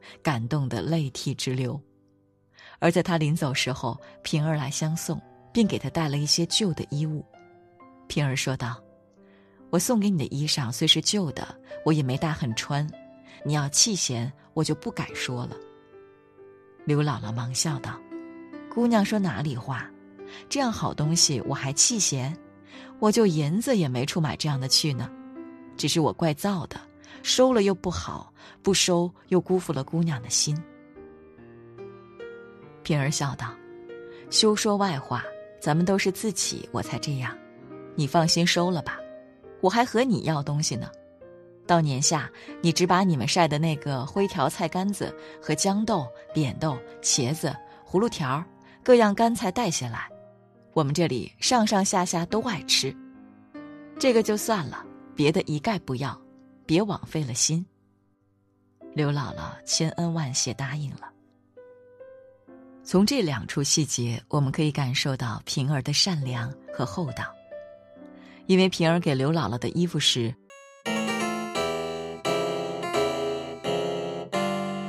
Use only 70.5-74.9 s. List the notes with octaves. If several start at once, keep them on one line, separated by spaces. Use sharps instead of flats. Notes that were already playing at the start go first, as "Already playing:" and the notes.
Already playing: C#5
A2 E3 A#4
C#5
G4 A#4
F4 A4
E2 E3 E4 G4
F2 C#3 E3 E4 G4
F4
E2 C#3 E3 E4 G4
F2 C#3 E3
G2 D3 D4 F4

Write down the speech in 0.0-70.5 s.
感动得泪涕直流。而在她临走时候，平儿来相送，并给她带了一些旧的衣物。平儿说道：“我送给你的衣裳虽是旧的，我也没大很穿，你要弃嫌，我就不敢说了。”刘姥姥忙笑道：“姑娘说哪里话？这样好东西我还弃嫌？”我就银子也没处买这样的去呢，只是我怪造的，收了又不好，不收又辜负了姑娘的心。平儿笑道：“休说外话，咱们都是自己，我才这样。你放心收了吧，我还和你要东西呢。到年下，你只把你们晒的那个灰条菜干子和豇豆、扁豆、茄子、葫芦条各样干菜带下来。”我们这里上上下下都爱吃，这个就算了，别的一概不要，别枉费了心。刘姥姥千恩万谢答应了。从这两处细节，我们可以感受到平儿的善良和厚道。因为平儿给刘姥姥的衣服时，